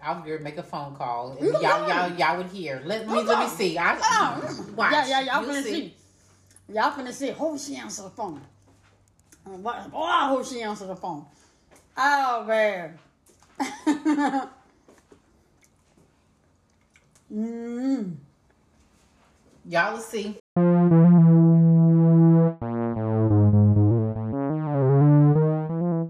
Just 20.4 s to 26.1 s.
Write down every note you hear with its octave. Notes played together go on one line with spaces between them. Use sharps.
F3
E3
F3
E3
A#2
A2
G#2
G#2
G#2
A#2
A2
A2
C#3
D#3
D3
C#3
C3
C#3
D3
D#3
E3
F3
E3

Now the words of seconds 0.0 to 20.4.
I was good. Make a phone call. And You y'all, y'all, y'all would hear. Let me, Okay. let me see. I Oh, watch. Yeah, yeah, y'all You'll finna see. Y'all finna see. Hope she answer the phone. What- Oh, I hope she answer the phone. Oh man. Mm. Y'all will see.